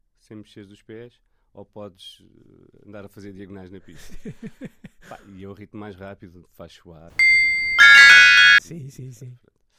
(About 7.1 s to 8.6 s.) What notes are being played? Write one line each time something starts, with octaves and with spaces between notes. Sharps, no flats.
C7
F6 G#6 A6 C#7
G#6 B6 C#7 F7
F#6 C#7 D#7
F#6